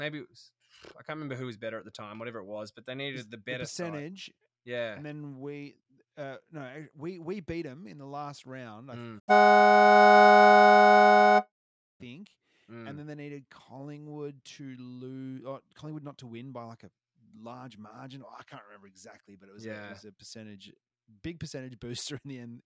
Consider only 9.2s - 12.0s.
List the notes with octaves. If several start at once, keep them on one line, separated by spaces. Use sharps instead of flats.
G#3 F#5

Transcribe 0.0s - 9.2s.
Maybe it was. I can't remember who was better at the time. Whatever it was, but they needed the better side. percentage, Yeah. and then we, uh, no, we we beat them in the last round, I Mm.